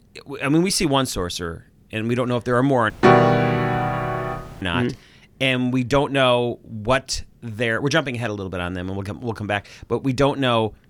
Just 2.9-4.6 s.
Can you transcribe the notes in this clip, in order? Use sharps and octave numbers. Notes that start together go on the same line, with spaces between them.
B2 D#3 E3 G3 E4 F#4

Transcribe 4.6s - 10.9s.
not, Mm-hmm. and we don't know what their. We're jumping ahead a little bit on them, and we'll come, we'll come back, but we don't know